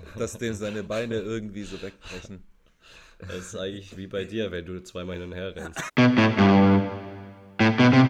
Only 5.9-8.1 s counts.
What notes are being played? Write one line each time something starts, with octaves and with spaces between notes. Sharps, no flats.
B2
A2
G2
A2
B2
C3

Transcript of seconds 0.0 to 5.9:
dass dem seine Beine irgendwie so wegbrechen. Das ist eigentlich wie bei dir, wenn du zweimal hin und her rennst.